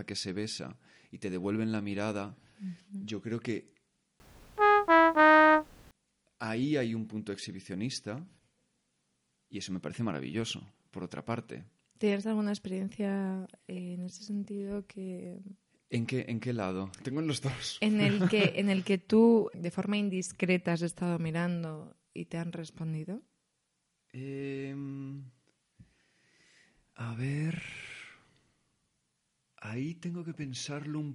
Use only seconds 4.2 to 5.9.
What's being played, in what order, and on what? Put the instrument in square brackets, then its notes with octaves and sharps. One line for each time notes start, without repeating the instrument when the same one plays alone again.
[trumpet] G#4
E4
D#4